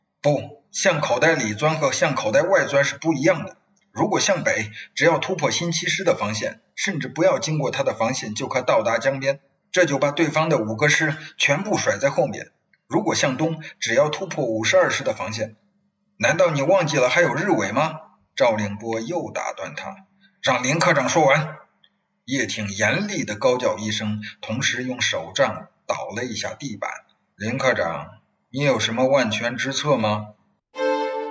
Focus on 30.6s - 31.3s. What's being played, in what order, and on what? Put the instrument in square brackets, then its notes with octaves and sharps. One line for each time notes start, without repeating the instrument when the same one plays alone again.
[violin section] D4 A4 C5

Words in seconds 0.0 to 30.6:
不，向口袋里钻和向口袋外钻是不一样的。如果向北，只要突破新七师的防线，甚至不要经过他的防线，就可到达江边，这就把对方的五个师全部甩在后面。如果向东，只要突破五十二师的防线，难道你忘记了还有日伪吗？赵令波又打断他。让林科长说完。叶挺严厉的高叫一声，同时用手杖捣了一下地板。林科长，你有什么万全之策吗？